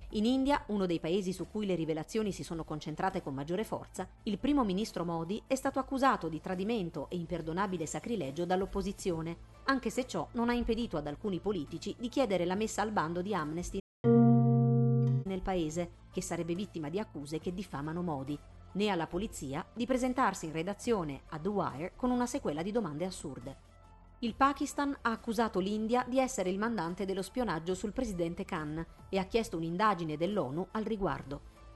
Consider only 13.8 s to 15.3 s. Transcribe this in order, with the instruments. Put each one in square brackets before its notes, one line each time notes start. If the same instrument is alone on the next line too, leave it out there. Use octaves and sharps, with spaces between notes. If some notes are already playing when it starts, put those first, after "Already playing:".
[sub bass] C3 [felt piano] A#3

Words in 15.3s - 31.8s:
nel paese, che sarebbe vittima di accuse che diffamano Modi, né alla polizia di presentarsi in redazione a The Wire con una sequela di domande assurde. Il Pakistan ha accusato l'India di essere il mandante dello spionaggio sul presidente Khan e ha chiesto un'indagine dell'ONU al riguardo.